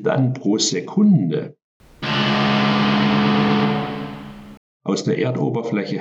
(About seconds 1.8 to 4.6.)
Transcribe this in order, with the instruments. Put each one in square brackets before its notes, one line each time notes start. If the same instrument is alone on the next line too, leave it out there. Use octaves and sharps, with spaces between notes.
[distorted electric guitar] C#2 D3